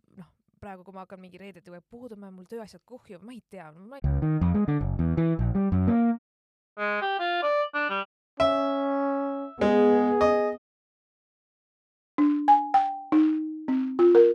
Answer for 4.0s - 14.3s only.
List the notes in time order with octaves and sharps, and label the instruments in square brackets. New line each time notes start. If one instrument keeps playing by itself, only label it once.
[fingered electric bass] C#2
D#3
F2
G#3
D3
F#1
E2
E3
A#1
G3
F#2
A#3
[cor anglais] G#3
G4
F4
D5
D4
G3
[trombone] C#4 [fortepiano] E5
[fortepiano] G#3 [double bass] B3 [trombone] G#4
[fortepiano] D#5
[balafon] D4
G#5
G5
D#4
C4
F4
A#4